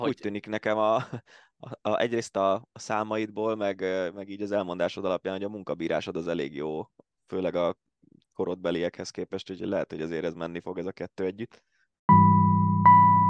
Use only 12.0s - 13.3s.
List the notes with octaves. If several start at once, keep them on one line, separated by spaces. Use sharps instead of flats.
G#2 E3 G3 B5
B5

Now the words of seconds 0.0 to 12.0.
Ahogy- úgy tűnik nekem a, a, a, egyrészt a, a számaidból, meg, meg így az elmondásod alapján, hogy a munkabírásod az elég jó, főleg a korodbeliekhez képest, úgyhogy lehet, hogy azért ez menni fog ez a kettő együtt.